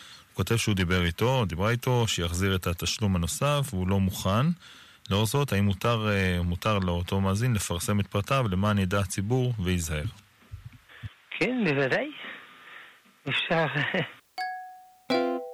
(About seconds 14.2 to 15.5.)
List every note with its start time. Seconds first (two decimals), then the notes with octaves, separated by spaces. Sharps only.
14.38 F#5 G#6
15.10 C4 F4 B4 E5 G5